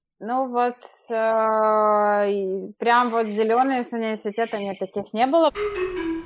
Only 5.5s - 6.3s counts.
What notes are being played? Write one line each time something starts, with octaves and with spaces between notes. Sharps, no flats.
G#4
F#4
E4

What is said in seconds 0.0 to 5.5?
Ну вот, э, прям вот зеленые с университета нет, таких не было.